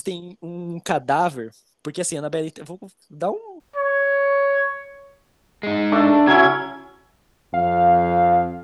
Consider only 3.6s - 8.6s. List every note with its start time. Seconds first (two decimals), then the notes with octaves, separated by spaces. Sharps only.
3.76 C#5
5.63 G#3 D#4
5.92 A3 D4 A4
6.27 C#3 F#3 C#4 E4 G#6
7.54 F2 F5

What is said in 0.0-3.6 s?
tem um cadáver. Porque assim, Annabelle. Vou dar um-